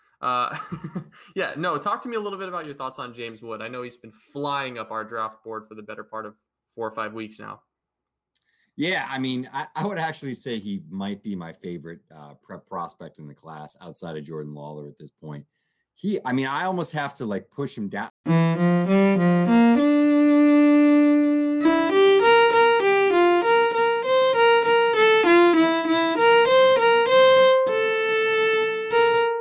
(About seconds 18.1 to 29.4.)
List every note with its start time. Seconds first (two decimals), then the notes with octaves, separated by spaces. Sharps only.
18.27 E3
18.58 F3
18.88 G3
19.19 F3
19.49 A#3
19.79 D4
21.62 E4
21.92 G4
22.22 A#4
22.53 A#4
22.83 G4
23.13 F4
23.44 A#4
23.74 A#4
24.05 C5
24.36 A#4
24.65 A#4
24.96 A4
25.27 F4
25.56 E4
25.88 E4
26.18 A#4
26.48 C5
26.79 A#4
27.09 C5
27.70 A4
28.92 A#4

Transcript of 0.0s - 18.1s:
Uh, yeah, no. Talk to me a little bit about your thoughts on James Wood. I know he's been flying up our draft board for the better part of four or five weeks now. Yeah, I mean, I, I would actually say he might be my favorite uh, prep prospect in the class outside of Jordan Lawlar at this point. He, I mean, I almost have to like push him down.